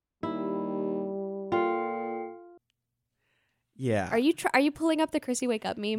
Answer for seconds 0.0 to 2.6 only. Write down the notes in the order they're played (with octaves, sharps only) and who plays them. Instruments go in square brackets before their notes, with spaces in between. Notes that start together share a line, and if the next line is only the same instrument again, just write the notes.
[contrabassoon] D#2 [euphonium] G3 [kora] E4
[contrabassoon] A#2 [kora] F4 [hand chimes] A4 G5 C7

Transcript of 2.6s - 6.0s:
yeah. Are you tr- are you pulling up the Chrissy Wake Up meme?